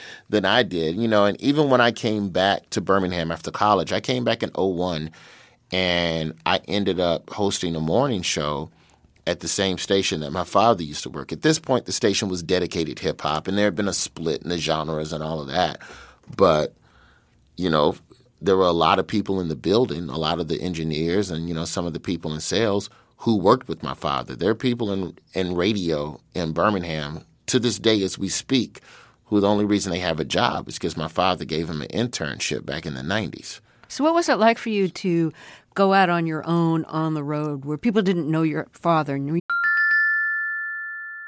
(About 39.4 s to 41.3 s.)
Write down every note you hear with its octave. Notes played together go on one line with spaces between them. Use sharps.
F6
A6
A6
A6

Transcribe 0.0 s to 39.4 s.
than I did. You know, and even when I came back to Birmingham after college, I came back in 01 and I ended up hosting a morning show at the same station that my father used to work. At this point, the station was dedicated hip hop, and there had been a split in the genres and all of that. But, you know, there were a lot of people in the building, a lot of the engineers and, you know, some of the people in sales who worked with my father. There are people in, in radio in Birmingham to this day as we speak who the only reason they have a job is because my father gave them an internship back in the 90s. So, what was it like for you to go out on your own on the road where people didn't know your father and